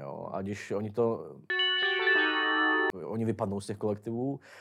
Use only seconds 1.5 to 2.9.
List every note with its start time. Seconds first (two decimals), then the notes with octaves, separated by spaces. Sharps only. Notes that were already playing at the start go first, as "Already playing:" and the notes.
Already playing: F#4 A6
1.59 F#7
1.76 F#4
1.82 G4 A6
1.99 A4
2.07 A6
2.15 D#4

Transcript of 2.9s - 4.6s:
oni vypadnou z těch kolektivů,